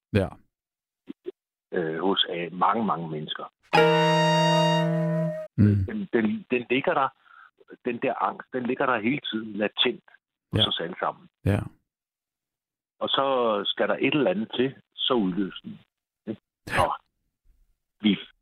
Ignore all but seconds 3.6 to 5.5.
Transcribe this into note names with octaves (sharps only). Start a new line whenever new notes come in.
E3 A#4 D#5 G#5 A#5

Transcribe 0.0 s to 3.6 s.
Ja. øh, hos øh, mange, mange mennesker.